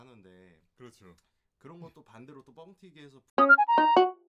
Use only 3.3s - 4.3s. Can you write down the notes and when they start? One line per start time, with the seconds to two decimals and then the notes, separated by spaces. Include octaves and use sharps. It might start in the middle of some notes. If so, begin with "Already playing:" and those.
3.38 C#4 D#6
3.49 F6
3.58 G#5
3.68 A#5
3.78 D#4
3.97 F#4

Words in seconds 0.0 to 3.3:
하는데 그렇죠. 그런 것도 반대로 또 뻥튀기 해서